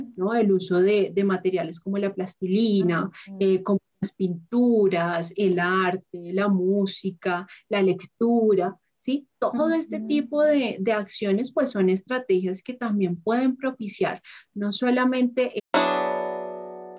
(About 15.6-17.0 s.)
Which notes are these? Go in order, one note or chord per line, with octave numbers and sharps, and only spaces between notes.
F#3 B3 D4 E4 G#4